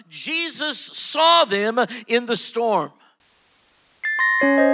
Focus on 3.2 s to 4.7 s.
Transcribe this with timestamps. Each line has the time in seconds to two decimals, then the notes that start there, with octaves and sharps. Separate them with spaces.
4.04 A6 C7
4.19 C6 A#6
4.40 C#4 C#5 C7
4.58 C5 D#5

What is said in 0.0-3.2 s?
Jesus saw them in the storm.